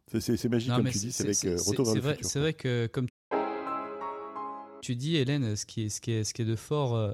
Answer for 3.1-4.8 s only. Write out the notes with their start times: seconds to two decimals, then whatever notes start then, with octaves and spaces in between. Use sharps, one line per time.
3.31 G#3 C#4 E4 G#4 C5 G5 A#5
3.66 C6 E6
4.01 A#5 C#6
4.36 G#5 C6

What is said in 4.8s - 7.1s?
tu dis, Hélène, ce qui est, ce qui est, ce qui est de fort, euh,